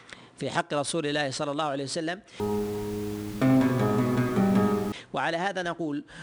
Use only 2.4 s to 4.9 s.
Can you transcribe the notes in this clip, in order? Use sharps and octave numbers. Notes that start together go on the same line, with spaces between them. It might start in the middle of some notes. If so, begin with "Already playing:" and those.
Already playing: G#2
C3
B2
G#2
B2
B2
G2
G#2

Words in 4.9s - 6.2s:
وعلى هذا نقول